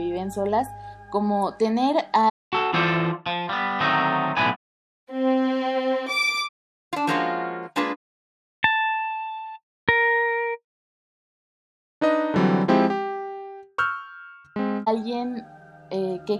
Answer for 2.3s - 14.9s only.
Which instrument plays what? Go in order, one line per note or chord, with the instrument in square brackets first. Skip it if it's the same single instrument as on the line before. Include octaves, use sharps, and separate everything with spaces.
[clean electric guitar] F#4 A4
D3 E3 F4 A4 C5 D5
F3
G3 B3
D3 D#3 F#3 A3 C4 D#4
B1 A2 D3 B3 B4 G#5
[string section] C4
D6
[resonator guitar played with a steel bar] D4 F4
F3 G#3 A#3 C#4 F4 F#4
G#3 A#3 D4 F4 G#4 B4
[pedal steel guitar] A5
A#4
[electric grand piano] D4 D#4 B4 D#5
D3 E3 F#3 G3 C4
F3 G#3 C4 E4 G4
G4
C#6 E6 F6 G6
G#3 C4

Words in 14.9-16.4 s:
alguien eh, que